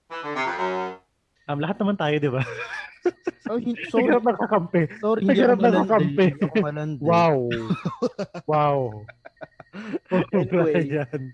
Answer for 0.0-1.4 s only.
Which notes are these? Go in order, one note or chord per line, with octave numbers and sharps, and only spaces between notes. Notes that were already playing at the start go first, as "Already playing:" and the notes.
E3
D3
C3
F2
F#2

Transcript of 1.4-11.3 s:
Um, lahat naman tayo, di ba? oh, hin- sorry. Nagharap nakakampi. Sorry, hindi ako nakakampi. Hindi ako malandi. Wow. wow. Anyway. Yan.